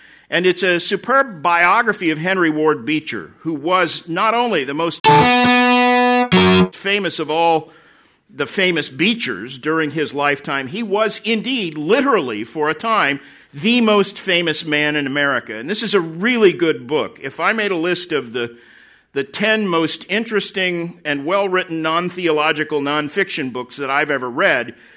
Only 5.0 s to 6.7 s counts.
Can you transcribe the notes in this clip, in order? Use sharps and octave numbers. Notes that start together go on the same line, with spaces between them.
D#3 A4
B3
B3
F#3 A#4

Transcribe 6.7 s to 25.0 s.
famous of all the famous Beechers during his lifetime, he was indeed, literally, for a time, the most famous man in America. And this is a really good book. If I made a list of the, the 10 most interesting and well written non theological nonfiction books that I've ever read,